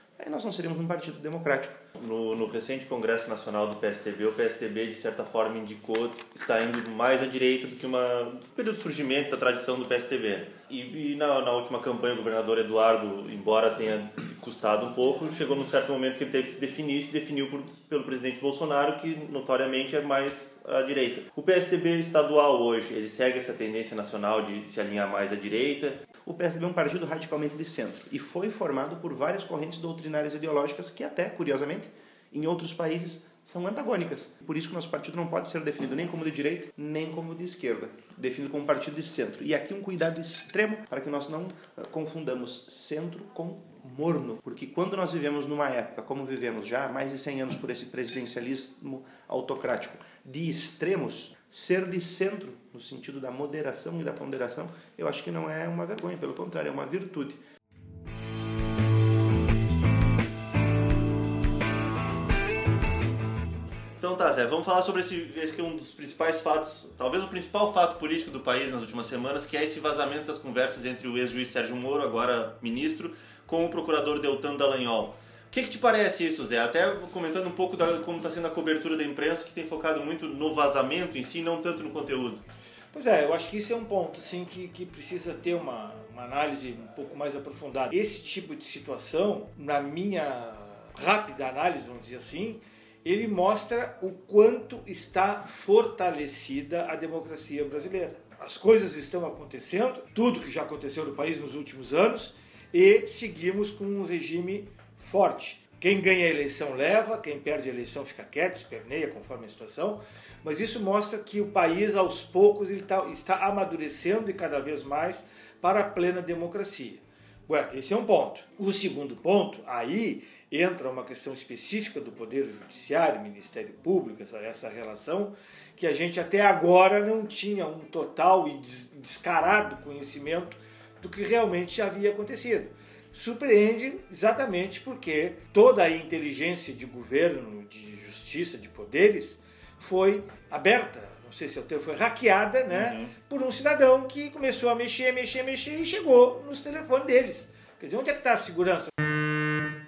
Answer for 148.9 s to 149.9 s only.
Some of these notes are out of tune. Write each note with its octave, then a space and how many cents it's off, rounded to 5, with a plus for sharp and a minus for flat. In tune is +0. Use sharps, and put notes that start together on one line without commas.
D#3 -45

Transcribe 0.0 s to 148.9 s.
aí nós não seríamos um partido democrático. No, no, recente Congresso Nacional do PSDB, o PSDB, de certa forma, indicou está indo mais à direita do que uma, do período de surgimento da tradição do PSDB. E, e na, na, última campanha, o governador Eduardo, embora tenha custado um pouco, chegou num certo momento que ele teve que se definir, se definiu por, pelo presidente Bolsonaro, que notoriamente é mais à direita. O PSDB estadual hoje, ele segue essa tendência nacional de se alinhar mais à direita? O PSDB é um partido radicalmente de centro e foi formado por várias correntes doutrinárias ideológicas que até, curiosamente, em outros países são antagônicas. Por isso que o nosso partido não pode ser definido nem como de direita, nem como de esquerda. Definido como partido de centro. E aqui um cuidado extremo para que nós não ah, confundamos centro com morno. Porque quando nós vivemos numa época, como vivemos já há mais de 100 anos por esse presidencialismo autocrático, de extremos, ser de centro, no sentido da moderação e da ponderação, eu acho que não é uma vergonha, pelo contrário, é uma virtude. Então tá, Zé, vamos falar sobre esse, esse que é um dos principais fatos, talvez o principal fato político do país nas últimas semanas, que é esse vazamento das conversas entre o ex-juiz Sérgio Moro, agora ministro, com o procurador Deltan Dallagnol. O que, que te parece isso, Zé? Até comentando um pouco da, como está sendo a cobertura da imprensa, que tem focado muito no vazamento em si, não tanto no conteúdo. Pois é, eu acho que isso é um ponto sim, que, que precisa ter uma, uma análise um pouco mais aprofundada. Esse tipo de situação, na minha rápida análise, vamos dizer assim, ele mostra o quanto está fortalecida a democracia brasileira. As coisas estão acontecendo, tudo que já aconteceu no país nos últimos anos, e seguimos com um regime forte. Quem ganha a eleição leva, quem perde a eleição fica quieto, esperneia conforme a situação, mas isso mostra que o país, aos poucos, ele tá, está amadurecendo e cada vez mais para a plena democracia. Ué, esse é um ponto. O segundo ponto, aí entra uma questão específica do Poder Judiciário, Ministério Público, essa, essa relação, que a gente até agora não tinha um total e descarado conhecimento do que realmente havia acontecido. Surpreende exatamente porque toda a inteligência de governo, de justiça, de poderes foi aberta, não sei se é o termo, foi hackeada, né, uhum. por um cidadão que começou a mexer, mexer, mexer e chegou nos telefones deles. Quer dizer, onde é que está a segurança?